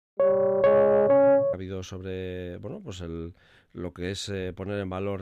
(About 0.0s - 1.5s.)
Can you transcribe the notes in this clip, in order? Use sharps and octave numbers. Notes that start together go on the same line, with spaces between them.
G3 C#5
G#3 C#5
C#4 C#5